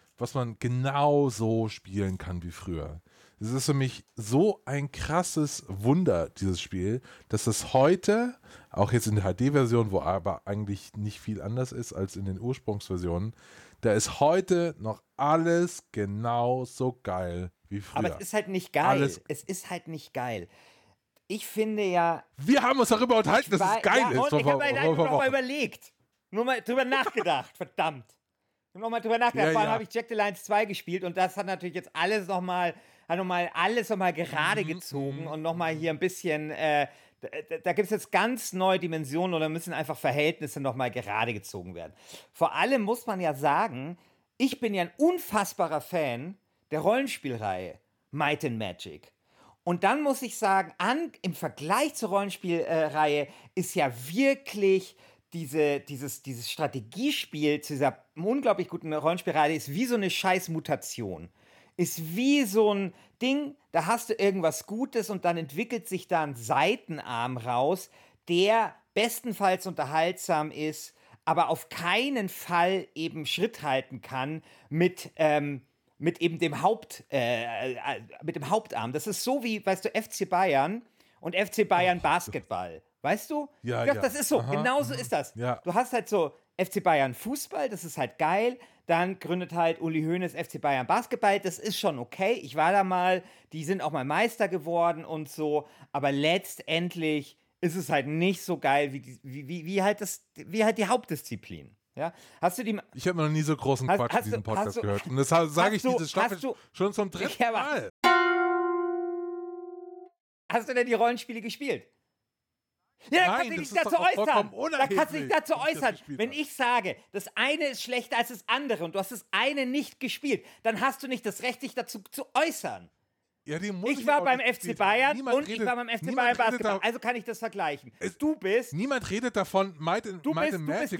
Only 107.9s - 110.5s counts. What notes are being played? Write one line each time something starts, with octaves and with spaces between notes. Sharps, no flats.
F4 F#4 F5 F#5